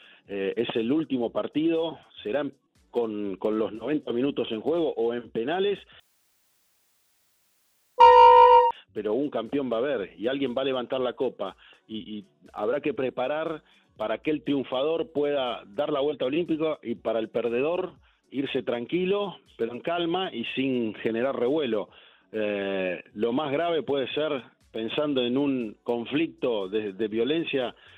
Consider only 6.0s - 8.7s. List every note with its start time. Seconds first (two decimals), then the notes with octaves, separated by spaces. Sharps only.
8.00 B4 A#5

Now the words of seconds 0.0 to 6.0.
eh, es el último partido, será con, con los 90 minutos en juego o en penales,